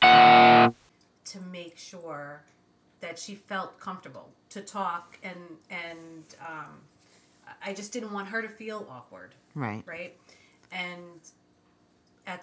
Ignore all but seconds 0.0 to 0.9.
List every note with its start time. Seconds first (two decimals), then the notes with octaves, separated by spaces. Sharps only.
0.03 A#2 F#5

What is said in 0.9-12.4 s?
to make sure that she felt comfortable to talk and and um, I just didn't want her to feel awkward, Right. right? And at